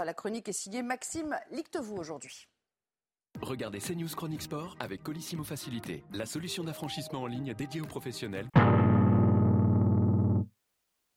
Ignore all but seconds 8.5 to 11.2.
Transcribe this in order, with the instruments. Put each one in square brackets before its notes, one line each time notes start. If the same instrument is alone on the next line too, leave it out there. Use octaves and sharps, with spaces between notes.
[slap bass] G2 A#2 C#3 F3